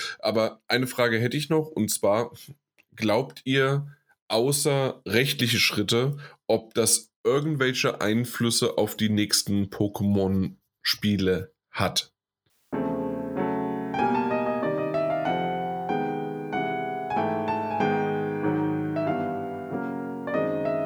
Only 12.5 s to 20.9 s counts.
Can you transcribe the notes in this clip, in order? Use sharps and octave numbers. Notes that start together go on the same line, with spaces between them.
E2 C#3 F3 A3 C4
C#3 F#3 A3
G5
B2 G3 A#3 G#5
A5
D#5
D#5
C3 D#3 G3 D5
D#5
E5
F5
F2 C3 F3 F#5
C3 D#3 G#3 B3 G5
C3 E3 G#3 F#5
G#5
G#2 E3 A3 G5
A5
G#5
G#2 D#3 G#3 B3 G5
G#2 D#3 F#3
E5
G2 E3 G3 B3 F5
C#3 F#3 A#3
D5
F#2 D#3 G#3 C4 D#5
E5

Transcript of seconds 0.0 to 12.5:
Aber eine Frage hätte ich noch und zwar, glaubt ihr, außer rechtliche Schritte, ob das irgendwelche Einflüsse auf die nächsten Pokémon-Spiele hat?